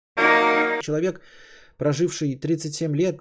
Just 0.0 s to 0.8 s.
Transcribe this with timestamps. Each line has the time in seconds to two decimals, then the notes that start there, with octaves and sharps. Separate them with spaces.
0.18 F#3 A#3 D#4